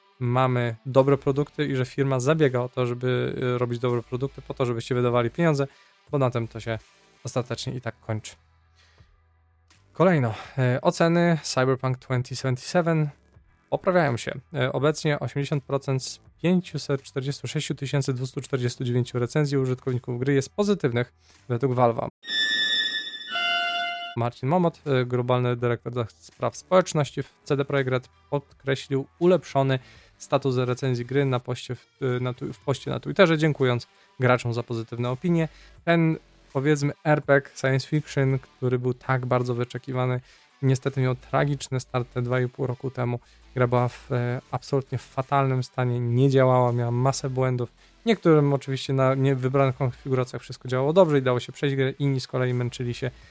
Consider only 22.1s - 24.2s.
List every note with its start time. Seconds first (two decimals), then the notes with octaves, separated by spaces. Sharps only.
22.25 A6 A#6
23.29 F5 F#6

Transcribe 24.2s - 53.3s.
Marcin Momot, e, globalny dyrektor spraw społeczności w CD Projekt Red podkreślił ulepszony status recenzji gry na poście w, na, w poście na Twitterze, dziękując graczom za pozytywne opinie. Ten powiedzmy RPG science fiction, który był tak bardzo wyczekiwany, niestety miał tragiczny start te 2,5 roku temu. Gra była w e, absolutnie fatalnym stanie, nie działała, miała masę błędów. Niektórym oczywiście na niewybranych konfiguracjach wszystko działało dobrze i dało się przejść grę, inni z kolei męczyli się